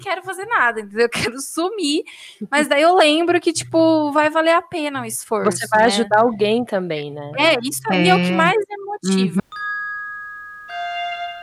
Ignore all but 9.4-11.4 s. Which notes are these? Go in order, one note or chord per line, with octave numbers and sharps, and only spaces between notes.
D#6 G#6
F5 G6